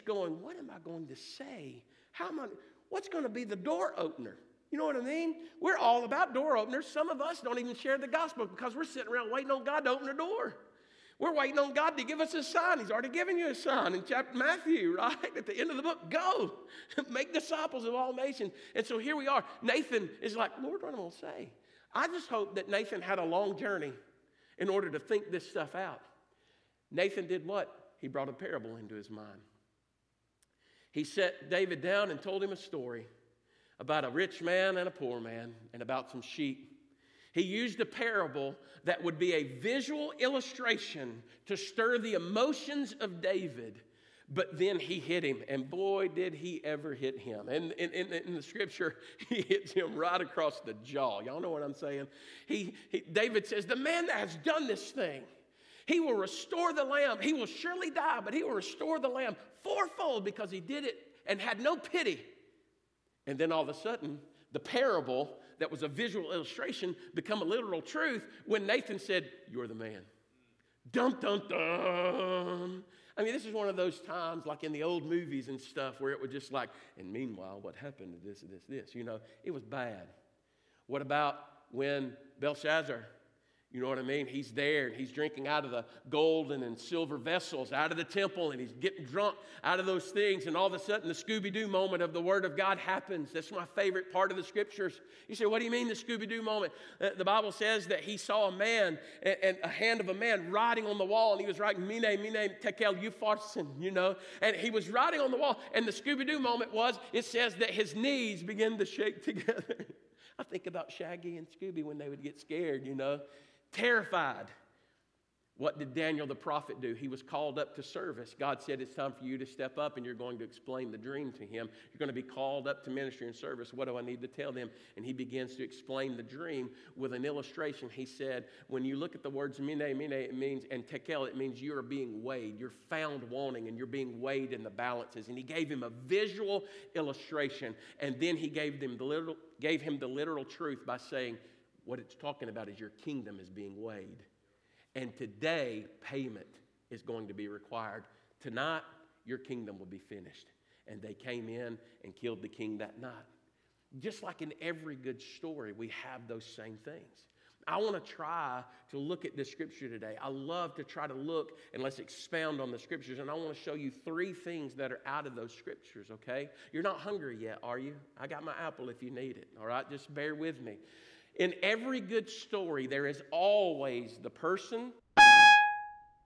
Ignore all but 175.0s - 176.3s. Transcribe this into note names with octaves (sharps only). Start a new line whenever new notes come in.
G#5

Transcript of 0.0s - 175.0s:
going, What am I going to say? How am I, what's going to be the door opener? You know what I mean? We're all about door openers. Some of us don't even share the gospel because we're sitting around waiting on God to open the door. We're waiting on God to give us a sign. He's already given you a sign in chapter Matthew, right? At the end of the book, go make disciples of all nations. And so here we are. Nathan is like, Lord, what am I going to say? I just hope that Nathan had a long journey in order to think this stuff out. Nathan did what? He brought a parable into his mind. He set David down and told him a story about a rich man and a poor man and about some sheep. He used a parable that would be a visual illustration to stir the emotions of David but then he hit him, and boy, did he ever hit him. And in, the scripture, he hits him right across the jaw. Y'all know what I'm saying? He, he, David says, The man that has done this thing, he will restore the lamb. He will surely die, but he will restore the lamb fourfold because he did it and had no pity. And then all of a sudden, the parable that was a visual illustration become a literal truth when Nathan said, You're the man. Dun, dun, dun. I mean, this is one of those times, like in the old movies and stuff, where it was just like, and meanwhile, what happened to this, this, this? You know, it was bad. What about when Belshazzar you know what I mean? He's there and he's drinking out of the golden and silver vessels out of the temple and he's getting drunk out of those things. And all of a sudden, the Scooby Doo moment of the Word of God happens. That's my favorite part of the scriptures. You say, What do you mean, the Scooby Doo moment? Uh, the Bible says that he saw a man and a hand of a man writing on the wall and he was writing, Mene, Mene, Tekel, Upharsin, you know. And he was writing on the wall. And the Scooby Doo moment was, it says that his knees began to shake together. I think about Shaggy and Scooby when they would get scared, you know terrified. What did Daniel the prophet do? He was called up to service. God said, It's time for you to step up and you're going to explain the dream to him. You're going to be called up to ministry and service. What do I need to tell them? And he begins to explain the dream with an illustration. He said, When you look at the words mine, mine, it means, and tekel, it means you are being weighed. You're found wanting and you're being weighed in the balances. And he gave him a visual illustration. And then he gave, them the literal, gave him the literal truth by saying, what it's talking about is your kingdom is being weighed. And today, payment is going to be required. Tonight, your kingdom will be finished. And they came in and killed the king that night. Just like in every good story, we have those same things. I want to try to look at this scripture today. I love to try to look and let's expound on the scriptures. And I want to show you three things that are out of those scriptures, okay? You're not hungry yet, are you? I got my apple if you need it, all right? Just bear with me. In every good story, there is always the person,